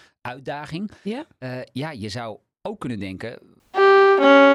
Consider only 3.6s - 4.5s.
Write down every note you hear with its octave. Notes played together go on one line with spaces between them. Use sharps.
G4
C#4